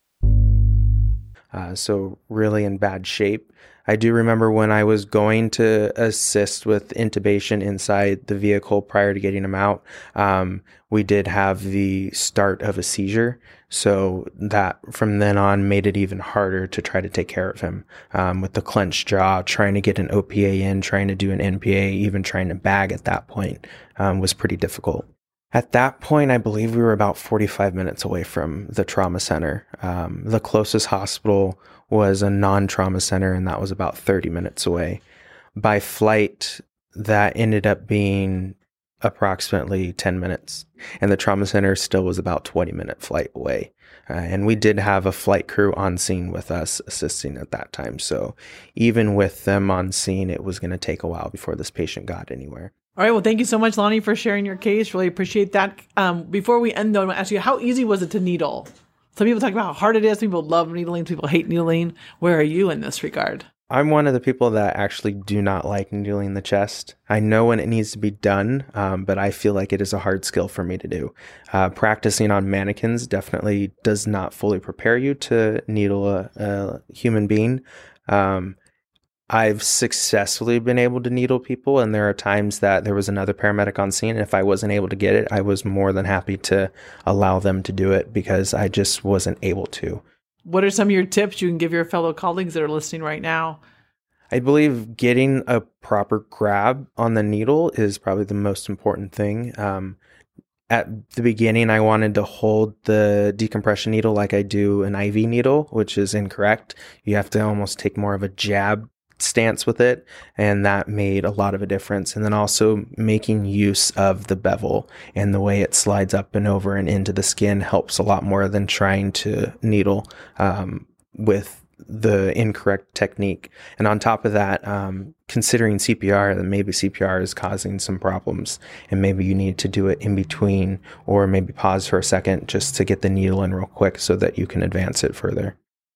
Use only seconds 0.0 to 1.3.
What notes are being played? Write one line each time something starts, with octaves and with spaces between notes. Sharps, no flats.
G#1